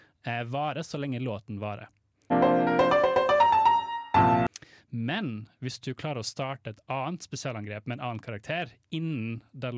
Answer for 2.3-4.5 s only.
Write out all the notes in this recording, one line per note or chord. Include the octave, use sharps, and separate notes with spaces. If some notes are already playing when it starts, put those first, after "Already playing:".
Already playing: C3 F3 A#3 D4
C5
A#4
C5
D5
C5
C5
D5
A#5
A5
A#5
C2 A#2 F3 A5